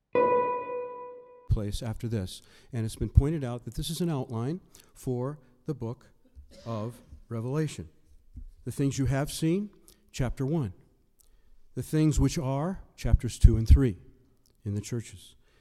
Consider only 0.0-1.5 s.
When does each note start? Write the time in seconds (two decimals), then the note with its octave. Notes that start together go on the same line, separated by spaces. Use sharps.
0.15 B4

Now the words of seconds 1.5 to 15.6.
place after this. And it's been pointed out that this is an outline for the book of Revelation. The things you have seen, chapter 1. The things which are, chapters 2 and 3 in the churches.